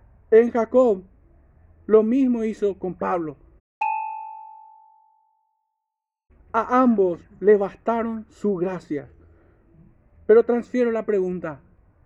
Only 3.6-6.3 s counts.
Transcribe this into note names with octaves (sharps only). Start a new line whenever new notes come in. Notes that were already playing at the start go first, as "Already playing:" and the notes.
G#5 A5 D#7 E7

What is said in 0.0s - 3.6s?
en Jacob, lo mismo hizo con Pablo.